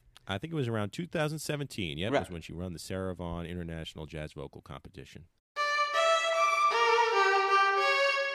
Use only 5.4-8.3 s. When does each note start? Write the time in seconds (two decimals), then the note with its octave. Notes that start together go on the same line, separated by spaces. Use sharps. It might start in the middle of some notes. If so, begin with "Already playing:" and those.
5.57 D5
5.94 E5
6.36 D6
6.72 A#4
7.14 G4
7.49 G4
7.78 C#5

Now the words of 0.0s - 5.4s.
I think it was around 2017. Yeah, right. it was when she won the Sarah Vaughan International Jazz Vocal Competition.